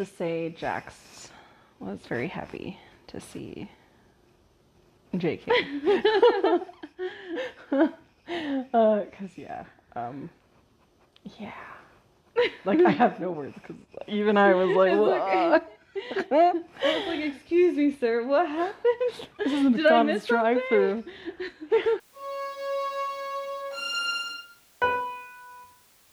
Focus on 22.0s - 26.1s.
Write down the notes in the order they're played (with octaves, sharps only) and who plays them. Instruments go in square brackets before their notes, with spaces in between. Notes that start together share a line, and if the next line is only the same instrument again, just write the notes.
[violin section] C#5
F6
[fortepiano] B4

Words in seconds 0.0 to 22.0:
say, Jax was very happy to see JK. uh, cause yeah, um, yeah. Like I have no words because even I was like, It's "Whoa." I was like, excuse me, sir, what happened? this is a Did I miss McDonald's drive-through.